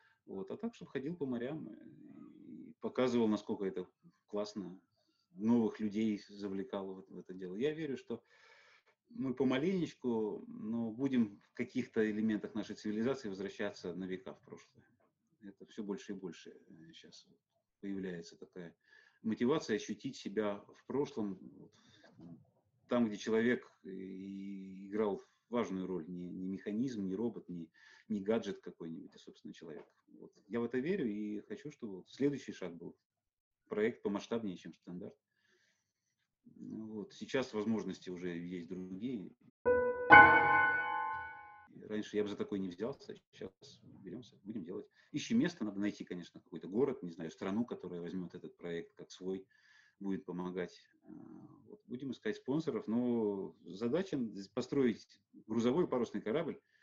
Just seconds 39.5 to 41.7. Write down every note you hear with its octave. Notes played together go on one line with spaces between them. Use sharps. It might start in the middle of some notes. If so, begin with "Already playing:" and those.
B4
G#5 A5 C6 F#6 C7 C#7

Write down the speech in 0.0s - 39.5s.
Вот. А так, чтобы ходил по морям и показывал, насколько это классно новых людей завлекал в, в это дело. Я верю, что мы помаленечку, но будем в каких-то элементах нашей цивилизации возвращаться на века в прошлое. Это все больше и больше сейчас э, появляется такая мотивация ощутить себя в прошлом, там, где человек играл важную роль, не, не механизм, не робот, не, не гаджет какой-нибудь, а, собственно, человек. Вот. Я в это верю и хочу, чтобы вот следующий шаг был проект помасштабнее, чем стандарт. Вот. Сейчас возможности уже есть другие.